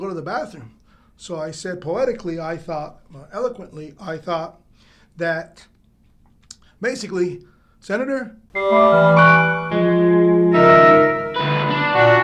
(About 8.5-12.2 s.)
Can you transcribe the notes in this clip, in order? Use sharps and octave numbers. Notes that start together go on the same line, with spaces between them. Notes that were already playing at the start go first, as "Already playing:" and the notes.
G3 C7
A3 B5 D6
E3 F6
G#5 C#6 F#6 D7
F3 G#3
C#2 D#3 D#4 A#4 E5
D2 B4
D4
A#2 F#4